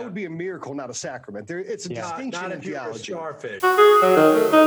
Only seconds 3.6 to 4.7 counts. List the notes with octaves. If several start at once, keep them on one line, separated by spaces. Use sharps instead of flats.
F#4
G#4
F#3
D#3
A3
D#4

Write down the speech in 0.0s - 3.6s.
that would be a miracle not a sacrament there it's a yeah. distinction not, not in theology starfish.